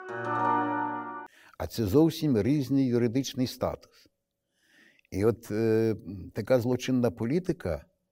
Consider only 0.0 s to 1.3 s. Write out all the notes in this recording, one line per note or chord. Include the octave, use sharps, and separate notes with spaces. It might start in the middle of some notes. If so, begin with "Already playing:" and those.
Already playing: F#4
A#2
F#3 D4
F#3 A#3
D4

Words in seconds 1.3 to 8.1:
а це зовсім різний юридичний статус. І от е, така злочинна політика,